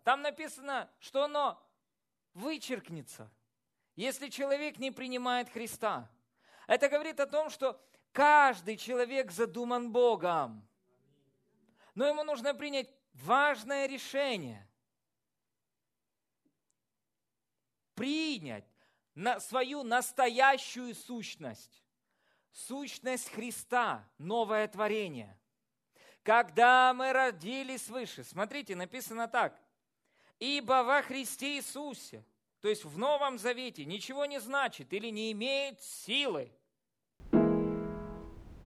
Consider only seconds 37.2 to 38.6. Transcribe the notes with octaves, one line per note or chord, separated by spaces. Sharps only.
E3 G#3 A#3 E4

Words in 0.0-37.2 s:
Там написано, что оно вычеркнется– если человек не принимает Христа. Это говорит о том, что каждый человек задуман Богом. Но ему нужно принять важное решение. Принять на свою настоящую сущность. Сущность Христа, новое творение. Когда мы родились свыше, смотрите, написано так. Ибо во Христе Иисусе то есть в Новом Завете ничего не значит или не имеет силы.